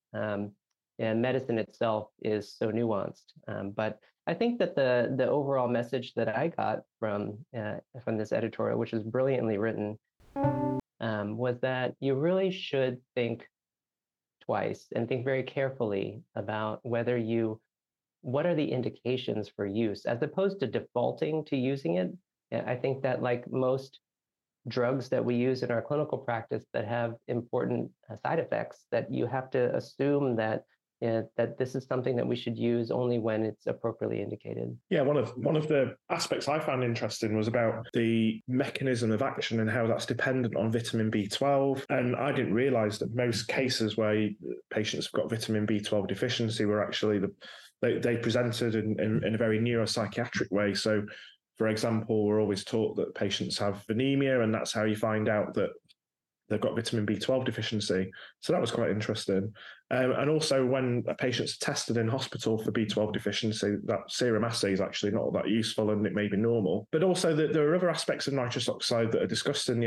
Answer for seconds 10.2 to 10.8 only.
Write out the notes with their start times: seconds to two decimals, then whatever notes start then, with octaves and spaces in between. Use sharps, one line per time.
10.36 C#4
10.43 C3 D4